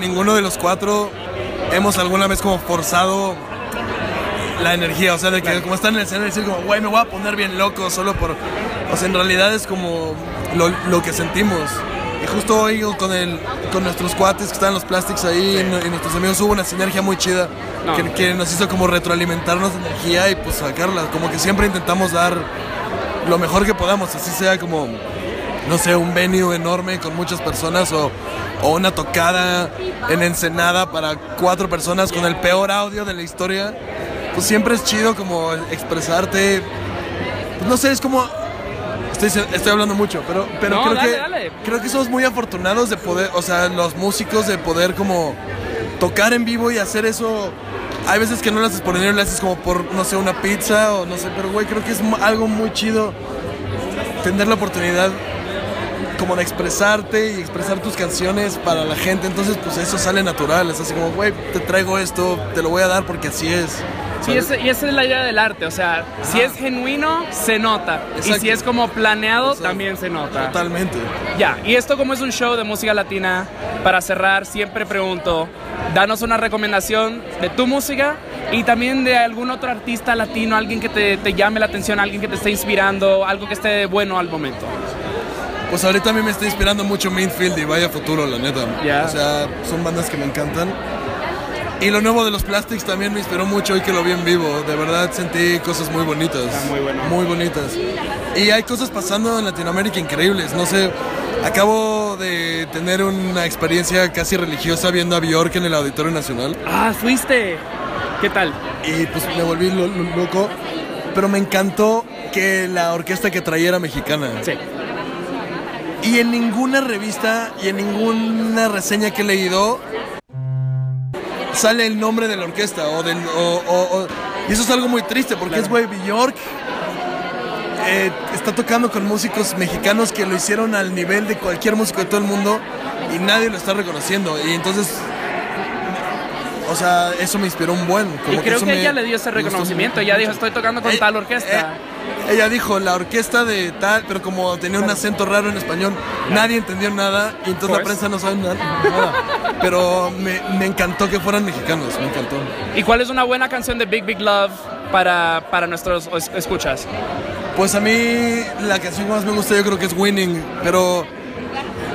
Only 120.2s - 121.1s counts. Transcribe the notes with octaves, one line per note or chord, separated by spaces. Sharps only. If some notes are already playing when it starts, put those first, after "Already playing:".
C3